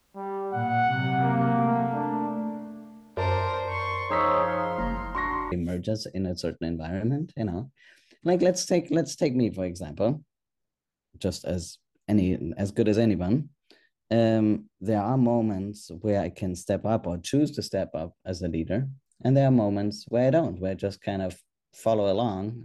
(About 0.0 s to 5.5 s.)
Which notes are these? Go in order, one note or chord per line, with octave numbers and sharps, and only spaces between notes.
G3
A#2 F#5
C3 F#3
A#3
A3
D4
F#2 A#4 C5 D5 A5
C6 C#6
F3 D#4 G#4 C#5 C6 E6 B6
F5
F#1 A#5
D4 F#4 C6 C#6 A#6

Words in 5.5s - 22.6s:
emerges in a certain environment. You know, like let's take let's take me for example, just as any as good as anyone um, there are moments where I can step up or choose to step up as a leader, and there are moments where I don't, where I just kind of follow along.